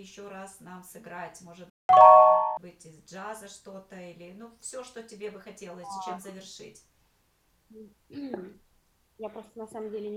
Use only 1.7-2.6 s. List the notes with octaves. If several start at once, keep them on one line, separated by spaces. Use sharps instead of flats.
D#5 F#5 A5 A#5 C#6